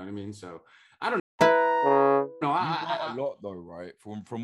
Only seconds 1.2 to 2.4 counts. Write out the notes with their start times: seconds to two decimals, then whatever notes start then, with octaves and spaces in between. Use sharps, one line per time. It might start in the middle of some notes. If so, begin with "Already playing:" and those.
1.41 E4 B4 A#5
1.84 C#3